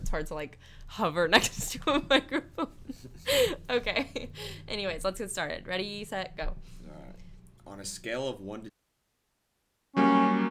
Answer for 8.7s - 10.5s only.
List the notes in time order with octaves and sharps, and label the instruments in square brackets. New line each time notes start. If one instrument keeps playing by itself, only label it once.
[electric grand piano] F#3 G3 A#3 [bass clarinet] C#4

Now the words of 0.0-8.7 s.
it's hard to like hover next to a microphone. okay. Anyways, let's get started. Ready, set, go. All right. On a scale of one to